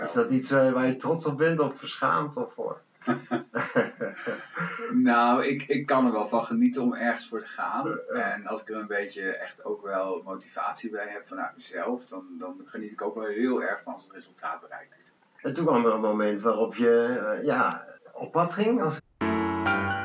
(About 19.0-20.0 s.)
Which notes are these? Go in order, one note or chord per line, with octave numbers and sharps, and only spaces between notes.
F#2 A3 E4
G2 G5 F6 D7
F#6